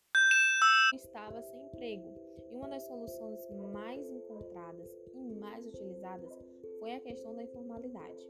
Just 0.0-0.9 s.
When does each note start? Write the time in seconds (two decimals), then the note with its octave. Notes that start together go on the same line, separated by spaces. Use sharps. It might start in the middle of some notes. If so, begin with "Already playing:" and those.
0.15 G6
0.31 E7
0.62 E6